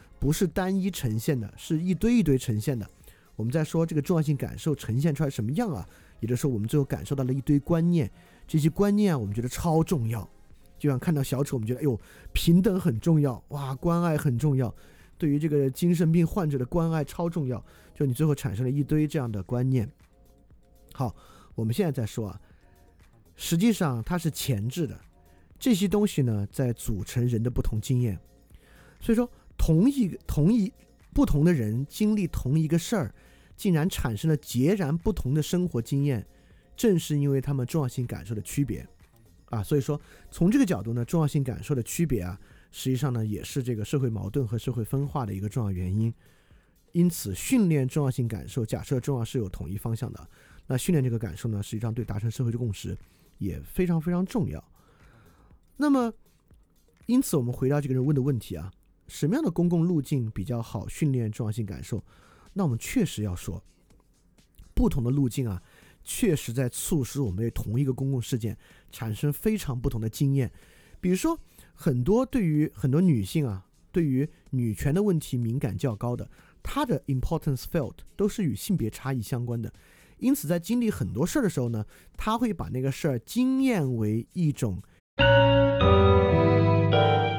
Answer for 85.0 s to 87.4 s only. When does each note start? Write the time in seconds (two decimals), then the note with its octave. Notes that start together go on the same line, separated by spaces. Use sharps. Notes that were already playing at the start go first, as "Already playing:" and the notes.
85.19 A#1 C#4 C#5 A#5 F#6
85.81 F2 G#2 G3 B3 D#6
86.31 G#2 D#3 F3 E4
86.93 D3 A#4 G5